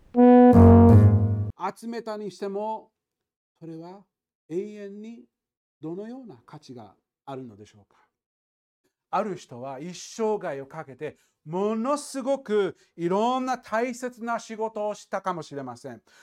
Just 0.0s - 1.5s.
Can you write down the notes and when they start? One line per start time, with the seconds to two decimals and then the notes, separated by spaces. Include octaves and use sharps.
0.17 B3
0.53 F#2 A#3
0.89 G#2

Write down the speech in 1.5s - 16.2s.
集めたにしてもそれは永遠にどのような価値があるのでしょうか？ある人は一生涯をかけてものすごくいろんな大切な仕事をしたかもしれません。